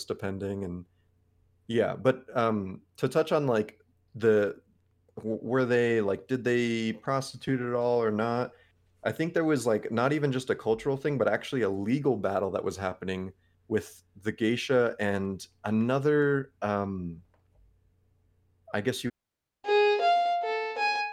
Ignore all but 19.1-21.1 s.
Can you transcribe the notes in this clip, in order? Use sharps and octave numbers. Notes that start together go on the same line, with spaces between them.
G#4
F5
A4
G#5